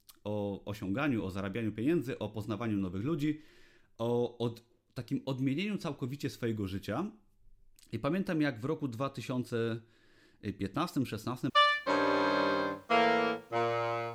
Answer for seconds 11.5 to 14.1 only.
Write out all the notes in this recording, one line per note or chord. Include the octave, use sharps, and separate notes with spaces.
D5
G2 D#3 G3 C#4 C5
A2 E3 A#3
A#2